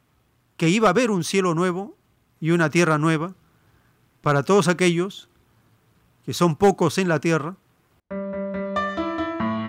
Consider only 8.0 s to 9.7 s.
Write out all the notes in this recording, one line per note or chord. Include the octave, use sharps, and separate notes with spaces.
G3
G3
G3
D5
E4
E4
A2